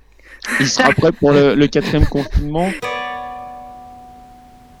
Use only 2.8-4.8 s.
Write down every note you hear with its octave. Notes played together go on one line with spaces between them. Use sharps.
B3 C#5 D5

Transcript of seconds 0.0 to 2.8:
Il sera prêt pour le, le quatrième confinement.